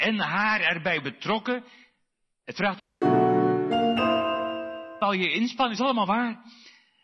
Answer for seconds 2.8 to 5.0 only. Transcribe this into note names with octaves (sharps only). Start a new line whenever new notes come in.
B2 D3 F#3 A3 D4 F#4
A#3 F5 F7
E4 C5 D#6 E7 F7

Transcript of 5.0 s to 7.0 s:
al je inspanning, is allemaal waar.